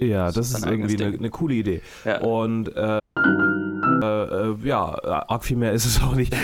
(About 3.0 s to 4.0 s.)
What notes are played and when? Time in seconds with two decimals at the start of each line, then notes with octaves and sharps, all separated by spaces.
3.17 F6
3.24 G2 D#3 F#3 F#6
3.39 F6
3.83 C3 E3 E6